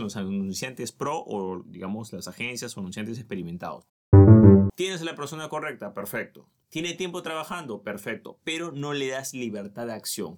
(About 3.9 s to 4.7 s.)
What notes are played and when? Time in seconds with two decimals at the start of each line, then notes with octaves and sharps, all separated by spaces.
4.13 G2
4.27 A2
4.43 G2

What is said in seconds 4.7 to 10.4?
¿Tienes a la persona correcta? Perfecto. ¿Tiene tiempo trabajando? Perfecto. Pero no le das libertad de acción.